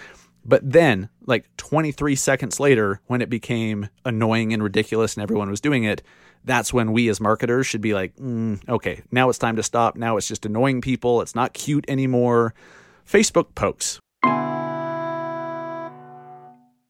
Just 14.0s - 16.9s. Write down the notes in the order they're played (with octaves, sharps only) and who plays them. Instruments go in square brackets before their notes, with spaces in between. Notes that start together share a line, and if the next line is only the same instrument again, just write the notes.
[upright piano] B2 D3 [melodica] E4 [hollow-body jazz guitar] G#5 C6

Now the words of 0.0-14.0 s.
But then, like 23 seconds later, when it became annoying and ridiculous and everyone was doing it, that's when we as marketers should be like, mm, okay, now it's time to stop. Now it's just annoying people. It's not cute anymore. Facebook pokes.